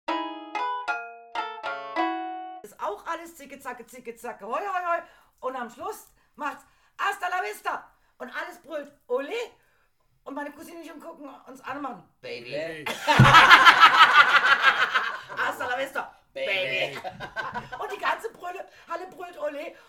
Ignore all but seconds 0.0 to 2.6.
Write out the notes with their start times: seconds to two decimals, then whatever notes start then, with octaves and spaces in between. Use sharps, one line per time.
0.08 D#4 E4 G#4
0.55 G#4 B4
0.88 A#3 G#5
1.35 A#3 A4
1.63 C#3 A3
1.96 E4 F#4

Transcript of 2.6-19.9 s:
es auch alles, zicke zacke, zicke zacke, hoi hoi hoi. Und am Schluss macht's hasta la vista. Und alles brüllt ole. Und meine Cousine und ich gucken uns an und machen Baby. Baby. Hasta la vista. Baby. Und die ganze Brülle, Halle brüllt ole.